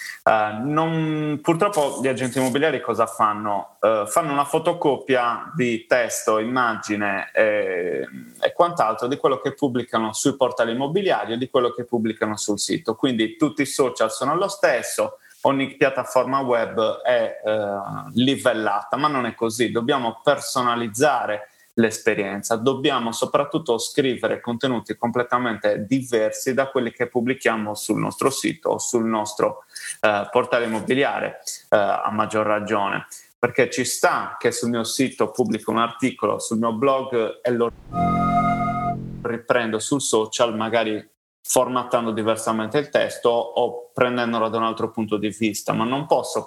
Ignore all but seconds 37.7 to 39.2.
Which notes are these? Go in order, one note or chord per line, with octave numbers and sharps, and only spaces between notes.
F1 F5 D#6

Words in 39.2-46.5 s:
riprendo sul social, magari formattando diversamente il testo o prendendolo da un altro punto di vista, ma non posso